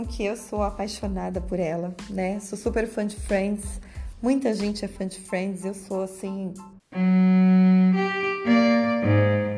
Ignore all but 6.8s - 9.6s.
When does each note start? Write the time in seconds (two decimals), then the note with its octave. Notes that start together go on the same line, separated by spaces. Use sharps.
6.93 F#3
7.95 G4
8.45 A#3 D5
9.02 G#2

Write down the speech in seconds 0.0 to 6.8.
que eu sou apaixonada por ela, né? Sou super fã de Friends. Muita gente é fã de Friends, eu sou assim